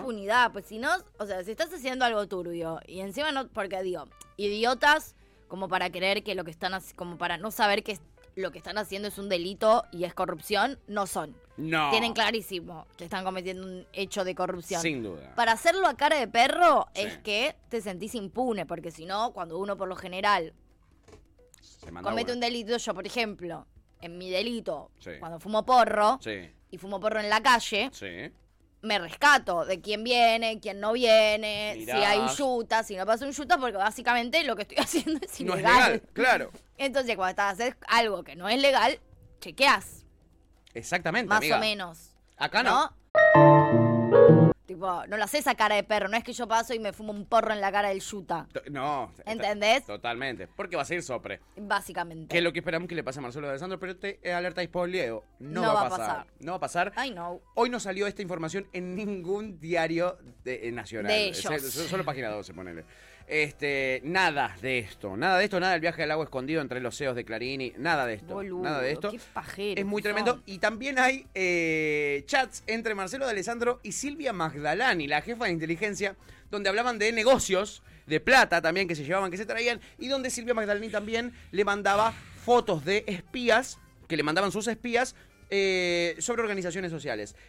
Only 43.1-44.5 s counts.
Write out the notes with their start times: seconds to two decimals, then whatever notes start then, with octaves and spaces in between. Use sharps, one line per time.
43.15 D#5 E5 A#6
43.34 D3 E4 D5 A5 C6
43.72 A#2
44.12 G#4 A#4 B4 C#5
44.27 A#2 D#3 E3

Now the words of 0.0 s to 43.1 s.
impunidad, pues si no, o sea, si estás haciendo algo turbio y encima no, porque digo, idiotas como para creer que lo que están haciendo, como para no saber que lo que están haciendo es un delito y es corrupción, no son. No. Tienen clarísimo que están cometiendo un hecho de corrupción. Sin duda. Para hacerlo a cara de perro Sí. es que te sentís impune, porque si no, cuando uno por lo general comete un delito, yo por ejemplo, en mi delito, Sí. cuando fumo porro Sí, y fumo porro en la calle, sí. me rescato de quién viene, quién no viene, si hay yuta, si no pasa un yuta, porque básicamente lo que estoy haciendo es No es ilegal. legal, claro. Entonces, cuando estás haciendo algo que no es legal, chequeas, Exactamente, más amiga. o menos. Acá no.